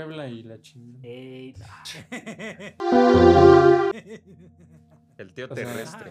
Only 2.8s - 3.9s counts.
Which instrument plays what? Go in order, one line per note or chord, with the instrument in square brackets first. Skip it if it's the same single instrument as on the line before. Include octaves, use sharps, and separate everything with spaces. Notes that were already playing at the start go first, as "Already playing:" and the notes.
Already playing: [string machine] F4 G4
[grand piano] B3
[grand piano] F2 [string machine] F4 G4
[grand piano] C#3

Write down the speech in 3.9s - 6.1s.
El tío O sea, terrestre.